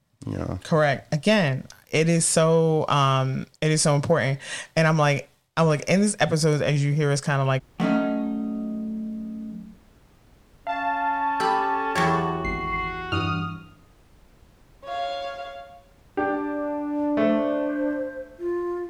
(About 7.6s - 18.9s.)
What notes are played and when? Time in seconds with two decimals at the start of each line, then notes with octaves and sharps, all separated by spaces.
7.80 F#3 A3 C#4 D#4
10.67 C#4 F5 A5
11.40 G4 A4 B5
11.95 E2 F#3 F#4 G4 C#5
12.45 G#1 C7
13.12 G2 E3 D#6 F6
14.85 C#5 F5
16.17 D4 G4
17.17 A3 C5
18.39 F4